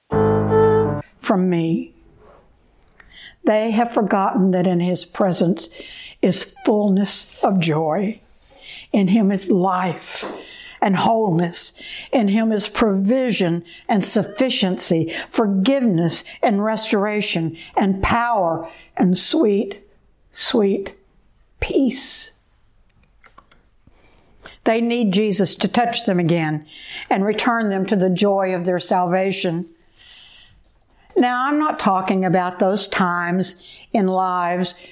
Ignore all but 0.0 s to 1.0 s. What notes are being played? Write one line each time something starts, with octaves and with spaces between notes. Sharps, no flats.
G#1 G#2 D#3 A4
A4
D3